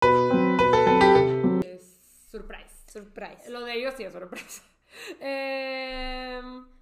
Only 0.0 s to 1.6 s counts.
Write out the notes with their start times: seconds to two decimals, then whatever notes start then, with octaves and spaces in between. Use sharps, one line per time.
0.02 B2 B4
0.30 F#3 C4
0.59 B2 B4
0.73 A4
0.86 F#3 C4 A4
1.01 G4
1.15 C3 A4
1.43 F#3 C4 G4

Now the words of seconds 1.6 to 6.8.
Es surprise. Surprise. Lo de ellos sí es sorpresa. Em,